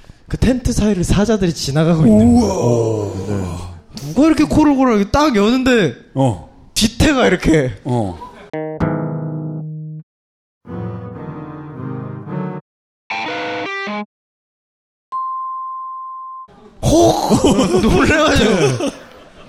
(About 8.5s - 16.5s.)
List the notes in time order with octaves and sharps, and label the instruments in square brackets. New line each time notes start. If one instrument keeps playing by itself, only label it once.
[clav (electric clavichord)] D#3
[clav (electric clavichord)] B1 G#2 E3 [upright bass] D#3
[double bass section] F1 F2 A2 F#3 B3
F1 D3 D#3
G#2 C3 D#3
D3 D#3 F#3 A3
[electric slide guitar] A2 G5 A5
D#4 B4 F5
G4
G#3
[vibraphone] C6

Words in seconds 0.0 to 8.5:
그 텐트 사이를 사자들이 지나가고 있는 거예요. 네. 누가 이렇게 코를 골아 이렇게 딱 여는데 어. 뒤태가 이렇게 어.